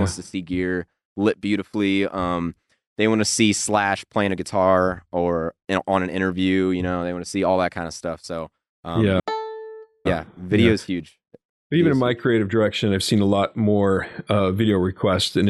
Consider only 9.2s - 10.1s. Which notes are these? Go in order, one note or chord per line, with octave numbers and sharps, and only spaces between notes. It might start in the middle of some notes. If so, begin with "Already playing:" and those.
A4